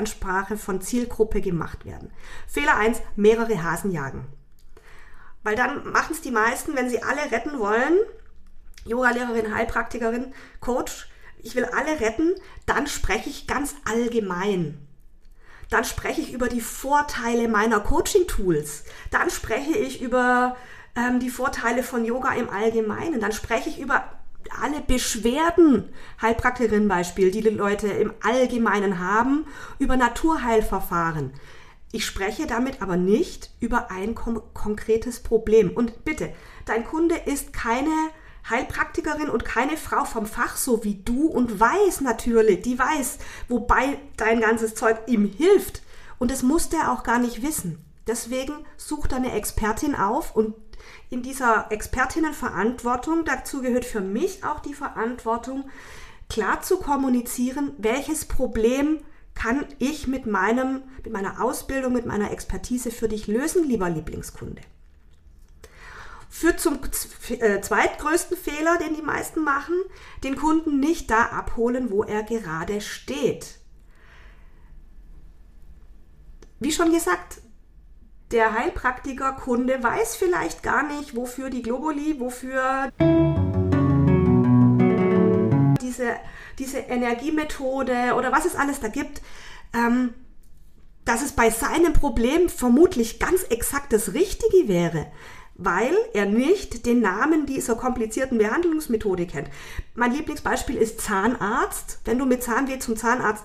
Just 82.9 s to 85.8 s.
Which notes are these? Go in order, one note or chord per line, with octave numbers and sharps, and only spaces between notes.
D2 E4
D2
F#2
F#2
C#3 D4
E2
F#3
B2
B2
B1
F#3 B3
A3
F#3 G#3
A2 A3
A2
C#3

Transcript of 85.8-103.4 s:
diese, diese Energiemethode oder was es alles da gibt, ähm, dass es bei seinem Problem vermutlich ganz exakt das Richtige wäre, weil er nicht den Namen dieser komplizierten Behandlungsmethode kennt. Mein Lieblingsbeispiel ist Zahnarzt. Wenn du mit Zahnweh zum Zahnarzt